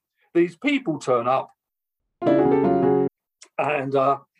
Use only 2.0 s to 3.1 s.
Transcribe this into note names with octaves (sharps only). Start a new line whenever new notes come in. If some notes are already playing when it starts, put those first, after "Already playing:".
F4
C#3 D4 E4
F#4 G#4
C#3
G4 A4
F#3 F4 G4
C#3 F#4 G#4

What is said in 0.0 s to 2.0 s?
these people turn up,